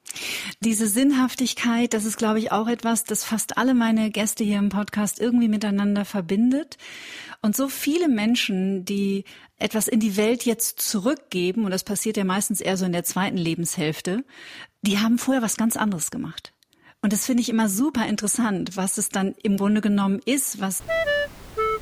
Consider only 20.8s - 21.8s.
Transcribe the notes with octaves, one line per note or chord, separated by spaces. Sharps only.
E5
D5
A4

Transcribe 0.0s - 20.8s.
Diese Sinnhaftigkeit, das ist, glaube ich, auch etwas, das fast alle meine Gäste hier im Podcast irgendwie miteinander verbindet. Und so viele Menschen, die etwas in die Welt jetzt zurückgeben, und das passiert ja meistens eher so in der zweiten Lebenshälfte, die haben vorher was ganz anderes gemacht. Und das finde ich immer super interessant, was es dann im Grunde genommen ist, was